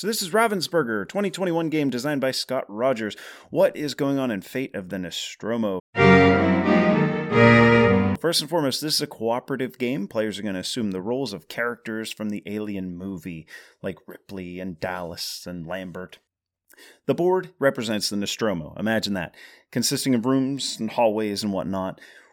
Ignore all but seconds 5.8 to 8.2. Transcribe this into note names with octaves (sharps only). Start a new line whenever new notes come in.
F#2 C#3 F#3 G4 A#4 F5
F#3 G3 C4 E4
F3 F#3 G#3 A#3 D#4 G4
D#3 A4
D2 A#2 G#4 A#4 D5
G2 B3